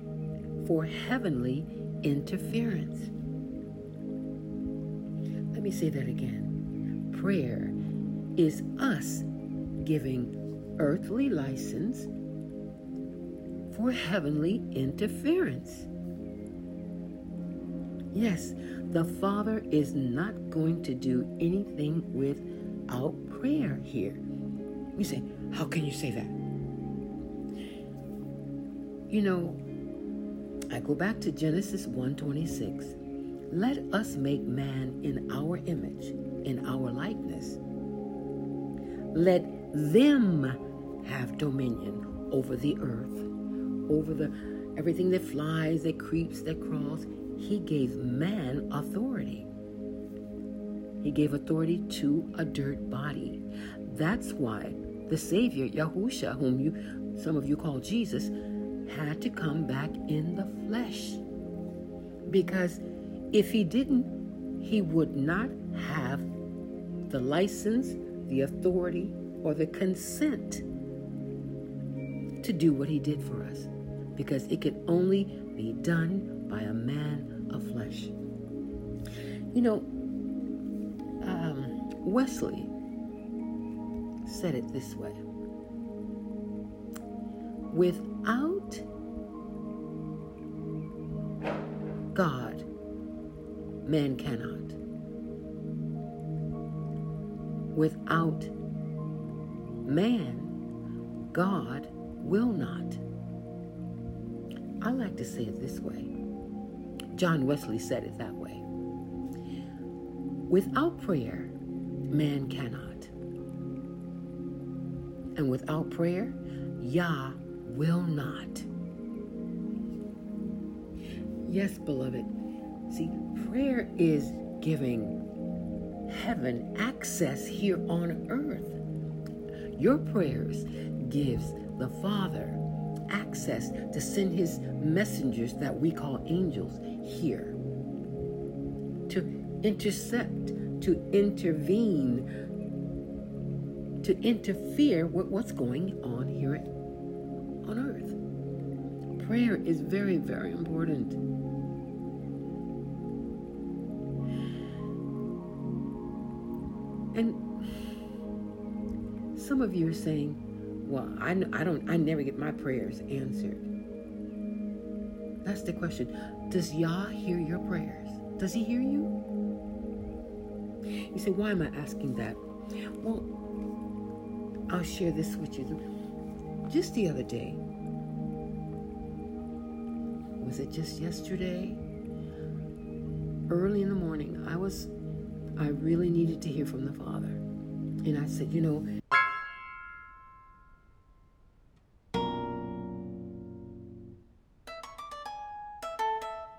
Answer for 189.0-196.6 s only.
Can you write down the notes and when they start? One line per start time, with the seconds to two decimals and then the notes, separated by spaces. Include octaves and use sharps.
189.12 C6 E6 F6 G#6 C7 C#7
192.14 B1 F#2 A#2 A#4
194.67 E5
194.83 C#6
194.98 D6
195.11 D5
195.26 G#5
195.82 E5
195.99 A4
196.22 E5